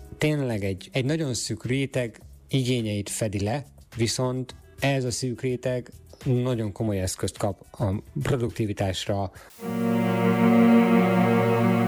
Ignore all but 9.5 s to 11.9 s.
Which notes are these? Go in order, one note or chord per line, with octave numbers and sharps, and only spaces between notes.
A#2 F#3 A#3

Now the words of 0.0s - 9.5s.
tényleg egy, egy nagyon szűk réteg igényeit fedi le, viszont ez a szűk réteg nagyon komoly eszközt kap a produktivitásra